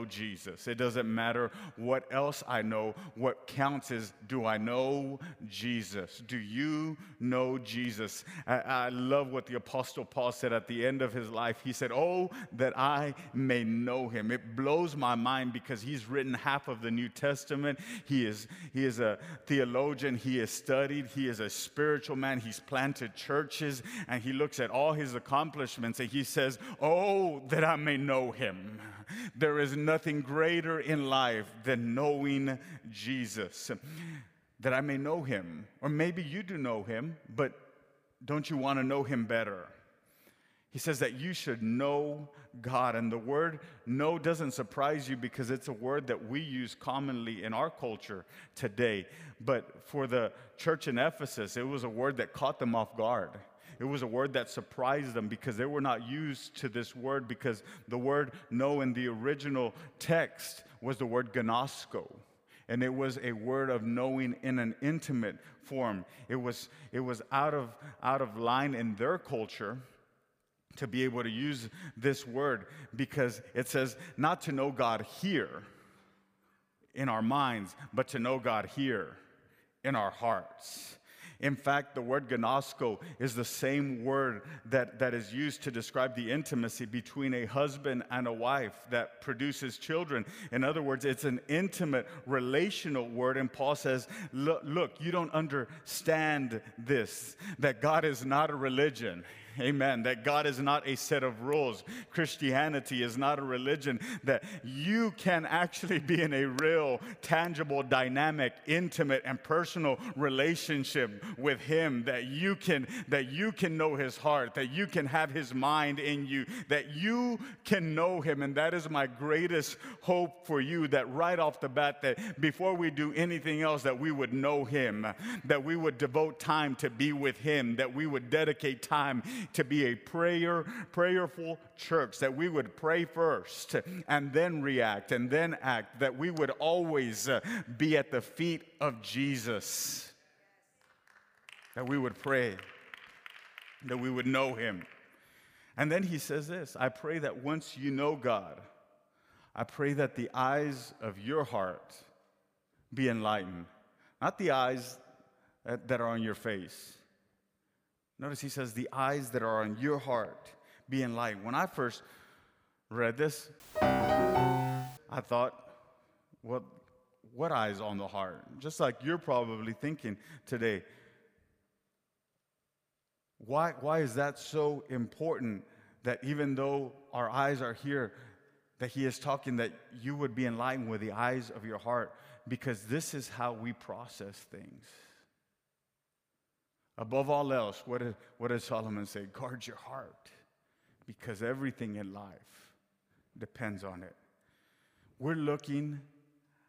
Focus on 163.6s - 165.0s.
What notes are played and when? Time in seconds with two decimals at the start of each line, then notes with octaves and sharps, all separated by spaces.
163.75 D#5
163.82 C2 D5 F#5
164.00 C2 F#5
164.08 D#5 G5
164.18 F#3
164.35 C3 F#5 A5